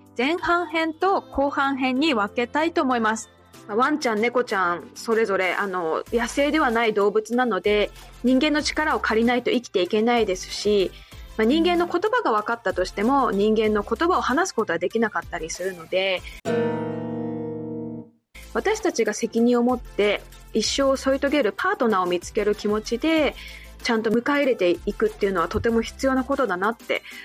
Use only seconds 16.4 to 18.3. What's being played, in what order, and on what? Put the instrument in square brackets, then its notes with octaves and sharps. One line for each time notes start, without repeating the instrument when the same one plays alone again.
[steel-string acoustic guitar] D#2 A#2 E3 A3 D#4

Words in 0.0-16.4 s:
前半編と後半編に分けたいと思います。まあワンちゃん、猫ちゃん、それぞれ、あの、野生ではない動物なので、人間の力を借りないと生きていけないですし、まあ、人間の言葉が分かったとしても、人間の言葉を話すことはできなかったりするので、